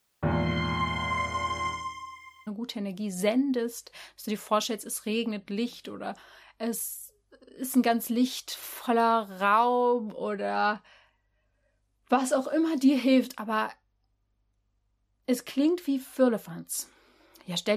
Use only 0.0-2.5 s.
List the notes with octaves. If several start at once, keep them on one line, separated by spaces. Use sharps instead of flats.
G#1 E2 A#2 C6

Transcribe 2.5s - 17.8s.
eine gute Energie sendest, dass du dir vorstellst, es regnet Licht oder es ist ein ganz lichtvoller Raum oder was auch immer dir hilft, aber es klingt wie Firlefanz. Ja, stell